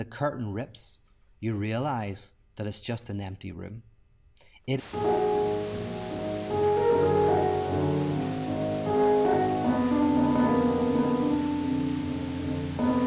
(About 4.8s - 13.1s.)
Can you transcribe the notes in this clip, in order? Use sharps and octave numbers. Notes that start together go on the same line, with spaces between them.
A#1 G#4
F#4
G#4
G#2 D#3
A#1
G#2 D#3
F#1 G#4
A#4
F#2 D3 A#4
G#4
F#1 F#4
F#2 D3
G#1
G#2 D#3
G#1 G#4
G#2 D#3 F#4
F1 B3
D4
F2 D3
B3
B3
F1 A#3
B3
F2 D3
B3
F1 D4
F2 D3
F1
F2 D3
F1 B3